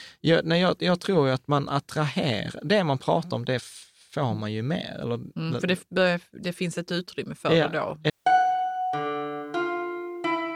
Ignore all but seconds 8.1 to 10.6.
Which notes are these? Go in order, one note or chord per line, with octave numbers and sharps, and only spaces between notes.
F#5
D3
F4
E4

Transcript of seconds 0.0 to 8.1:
jag, när jag, jag tror att man attraherar, det man pratar om, det får man ju mer. Eller, Mm, för det, det finns ett utrymme för ja, det då.